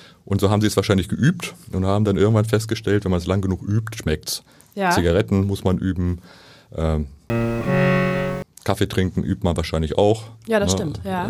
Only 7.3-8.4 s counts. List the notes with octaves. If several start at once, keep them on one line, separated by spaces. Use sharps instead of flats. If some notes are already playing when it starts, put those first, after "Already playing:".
Already playing: A#2
C#3 F#3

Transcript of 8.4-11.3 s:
Kaffee trinken übt man wahrscheinlich auch. Ja, das stimmt, ja.